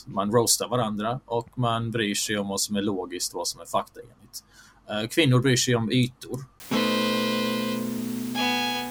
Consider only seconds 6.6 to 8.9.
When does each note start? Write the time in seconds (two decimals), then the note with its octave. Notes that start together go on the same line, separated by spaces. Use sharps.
6.71 B2 A3 D#4 B4 C5
8.34 B3 G#5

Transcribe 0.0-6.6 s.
Man roastar varandra och man bryr sig om vad som är logiskt och vad som är faktaenligt. Eh, Kvinnor bryr sig om ytor